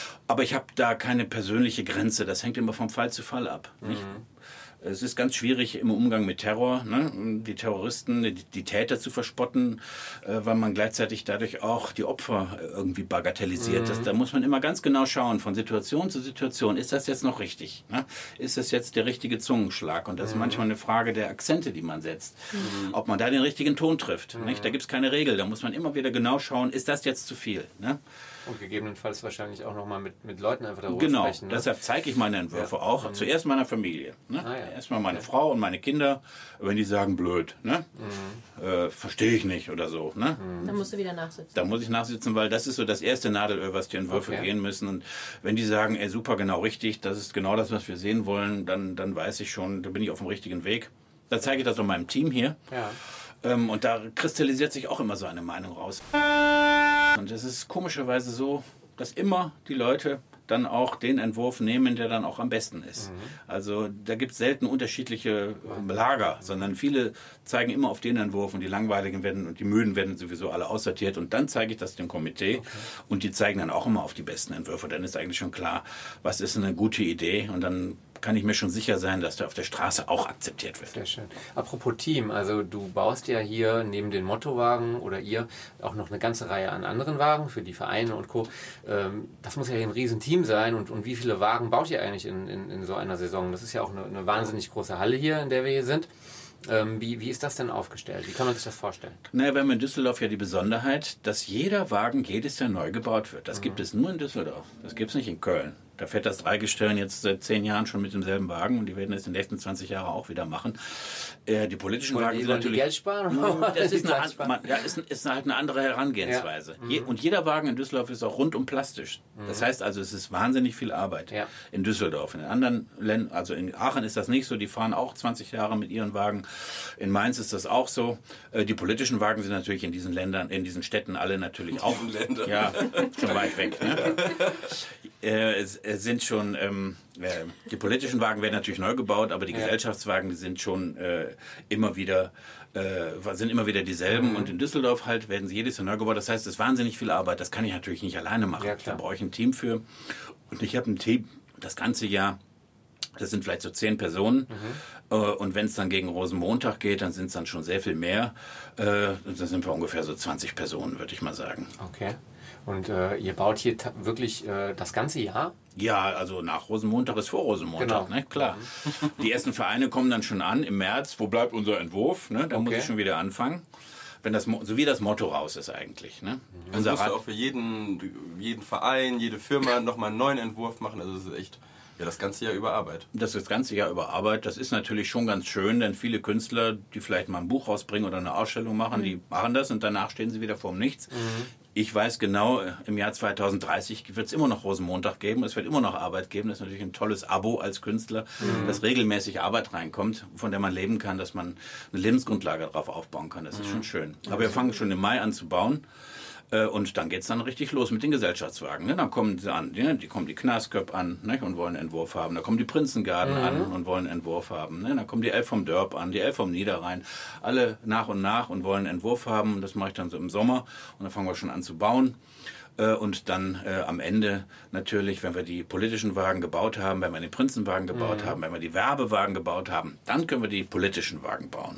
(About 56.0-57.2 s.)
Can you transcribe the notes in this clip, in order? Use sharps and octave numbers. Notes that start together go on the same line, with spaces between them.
D4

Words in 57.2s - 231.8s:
Und es ist komischerweise so, dass immer die Leute dann auch den Entwurf nehmen, der dann auch am besten ist. Also da gibt es selten unterschiedliche Lager, sondern viele zeigen immer auf den Entwurf und die Langweiligen werden und die Müden werden sowieso alle aussortiert und dann zeige ich das dem Komitee und die zeigen dann auch immer auf die besten Entwürfe. Dann ist eigentlich schon klar, was ist eine gute Idee und dann kann ich mir schon sicher sein, dass der auf der Straße auch akzeptiert wird. Sehr schön. Apropos Team, also du baust ja hier neben den Mottowagen oder ihr auch noch eine ganze Reihe an anderen Wagen für die Vereine und Co. Ähm, das muss ja hier ein Riesenteam sein und, und wie viele Wagen baut ihr eigentlich in, in, in so einer Saison? Das ist ja auch eine, eine wahnsinnig große Halle hier, in der wir hier sind. Ähm, wie, wie ist das denn aufgestellt? Wie kann man sich das vorstellen? Naja, wir haben in Düsseldorf ja die Besonderheit, dass jeder Wagen jedes Jahr neu gebaut wird. Das gibt es nur in Düsseldorf. Das gibt es nicht in Köln. Da fährt das Dreigestellen jetzt seit zehn Jahren schon mit demselben Wagen und die werden es in den nächsten 20 Jahren auch wieder machen. Äh, die politischen Wagen die, sind natürlich. Geld sparen? Das ist, eine, man, ja, ist, ist halt eine andere Herangehensweise. Je, und jeder Wagen in Düsseldorf ist auch rundum plastisch. Das heißt also, es ist wahnsinnig viel Arbeit Ja. in Düsseldorf. In den anderen Ländern, also in Aachen ist das nicht so. Die fahren auch 20 Jahre mit ihren Wagen. In Mainz ist das auch so. Äh, Die politischen Wagen sind natürlich in diesen Ländern, in diesen Städten alle natürlich auch. Ländern. Ja, schon weit weg. Ne? Äh, sind schon ähm, äh, die politischen Wagen werden natürlich neu gebaut, aber die Gesellschaftswagen die sind schon äh, immer wieder äh, sind immer wieder dieselben Mhm. und in Düsseldorf halt werden sie jedes Jahr neu gebaut. Das heißt, es ist wahnsinnig viel Arbeit. Das kann ich natürlich nicht alleine machen. Ja, da brauche ich ein Team für und ich habe ein Team das ganze Jahr. Das sind vielleicht so zehn Personen. Mhm. Äh, Und wenn es dann gegen Rosenmontag geht, dann sind es dann schon sehr viel mehr. Äh, Da sind wir ungefähr so 20 Personen, würde ich mal sagen. Okay. Und äh, ihr baut hier wirklich äh, das ganze Jahr? Ja, also nach Rosenmontag ist vor Rosenmontag, Genau. ne? Klar. Die ersten Vereine kommen dann schon an im März. Wo bleibt unser Entwurf? Ne? Da muss Okay. ich schon wieder anfangen. Wenn das, so wie das Motto raus ist eigentlich. Ne? Also Unser musst du auch für jeden, jeden Verein, jede Firma nochmal einen neuen Entwurf machen. Also es ist echt ja, das ganze Jahr über Arbeit. das ist das ganze Jahr über Arbeit. Das ist natürlich schon ganz schön, denn viele Künstler, die vielleicht mal ein Buch rausbringen oder eine Ausstellung machen, die machen das und danach stehen sie wieder vorm Nichts. Ich weiß genau, im Jahr 2030 wird es immer noch Rosenmontag geben, es wird immer noch Arbeit geben. Das ist natürlich ein tolles Abo als Künstler, dass regelmäßig Arbeit reinkommt, von der man leben kann, dass man eine Lebensgrundlage darauf aufbauen kann. Das ist schon schön. Aber wir fangen schon im Mai an zu bauen. Äh, Und dann geht's dann richtig los mit den Gesellschaftswagen. Ne? Dann kommen sie an, ne? die kommen die Knasköp an ne? und wollen einen Entwurf haben. Dann kommen die Prinzengarden an und wollen einen Entwurf haben. Ne? Dann kommen die Elf vom Dörp an, die Elf vom Niederrhein. Alle nach und nach und wollen einen Entwurf haben. Das mache ich dann so im Sommer. Und dann fangen wir schon an zu bauen. Äh, Und dann äh, am Ende natürlich, wenn wir die politischen Wagen gebaut haben, wenn wir den Prinzenwagen gebaut haben, wenn wir die Werbewagen gebaut haben, dann können wir die politischen Wagen bauen.